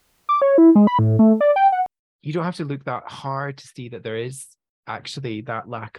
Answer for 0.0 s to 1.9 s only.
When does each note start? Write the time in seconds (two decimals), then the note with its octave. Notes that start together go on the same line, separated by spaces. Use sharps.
0.29 D6
0.42 C#5
0.58 E4
0.75 G#3
0.87 B5
0.99 A2
1.19 A3
1.41 D5
1.56 G5
1.72 F#5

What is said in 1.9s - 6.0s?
you don't have to look that hard to see that there is actually that lack